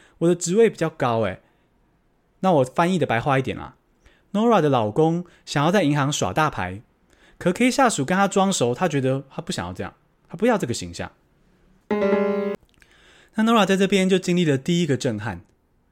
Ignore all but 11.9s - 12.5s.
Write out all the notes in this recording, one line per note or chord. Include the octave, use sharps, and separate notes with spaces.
G#3
G3
G#3